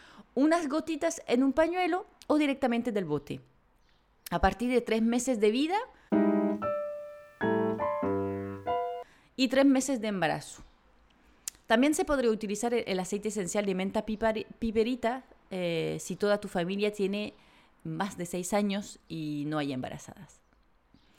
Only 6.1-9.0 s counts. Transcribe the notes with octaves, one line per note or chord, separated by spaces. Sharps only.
G3 G#3 D#4 E4
D5 E6
A2 G3 A3 A#5 G#6
D5 A5 B5 C6
G2
B4 F5 B5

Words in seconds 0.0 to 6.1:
Unas gotitas en un pañuelo o directamente del bote. A partir de tres meses de vida,